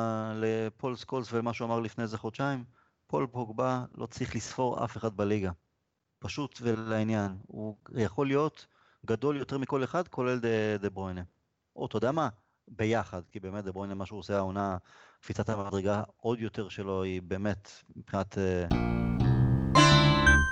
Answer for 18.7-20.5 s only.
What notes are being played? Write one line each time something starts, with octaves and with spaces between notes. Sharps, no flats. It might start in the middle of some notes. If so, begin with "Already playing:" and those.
A#1 A#2
C2 F2 B2
D3 C4 D4 E4 C6
C#2
D2 G6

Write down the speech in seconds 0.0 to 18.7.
לפול סקולס ולמה שהוא אמר לפני איזה חודשיים. פול פוגבה לא צריך לספור אף אחד בליגה. פשוט ולעניין. הוא יכול להיות גדול יותר מכל אחד, כולל דה, דה ברוינה. או אתה יודע מה? ביחד, כי באמת דה ברוינה, מה שהוא עושה העונה, קפיצת המדרגה עוד יותר שלו היא באמת מבחינת אה,